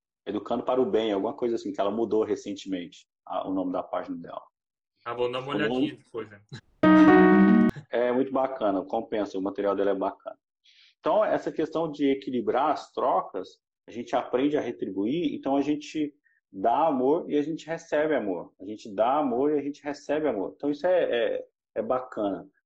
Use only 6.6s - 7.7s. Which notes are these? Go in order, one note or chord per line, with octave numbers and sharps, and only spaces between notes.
F#3 D#4
D4
F#4
F#3
G3
A#3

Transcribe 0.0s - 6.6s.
educando para o bem, alguma coisa assim, que ela mudou recentemente o nome da página dela. Ah, vou dar uma olhadinha depois, né?